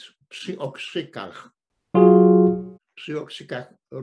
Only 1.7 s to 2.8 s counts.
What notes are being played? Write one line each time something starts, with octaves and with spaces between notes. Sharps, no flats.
F#3 F4 F#4 G#4